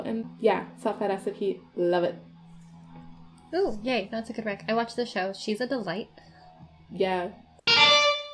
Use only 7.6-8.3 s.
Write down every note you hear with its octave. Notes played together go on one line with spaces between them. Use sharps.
A#4
D4
D5